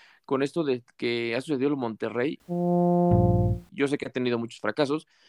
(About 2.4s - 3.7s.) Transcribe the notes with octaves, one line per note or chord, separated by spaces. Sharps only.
F3
A#1 G2